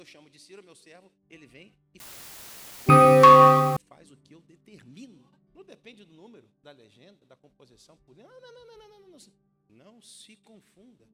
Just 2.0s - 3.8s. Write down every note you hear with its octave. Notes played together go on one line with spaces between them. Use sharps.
D3 C4 G4 D#6
C#6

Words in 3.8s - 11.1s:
faz o que eu determino. Não depende do número, da legenda, da composição. Não, não, não, não, não, não. não. Não se confunda.